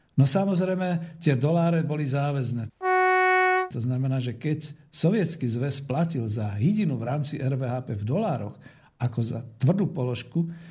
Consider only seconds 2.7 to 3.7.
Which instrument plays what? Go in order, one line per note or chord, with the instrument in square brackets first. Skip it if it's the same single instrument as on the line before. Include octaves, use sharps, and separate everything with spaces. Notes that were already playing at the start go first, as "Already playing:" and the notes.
[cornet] F#4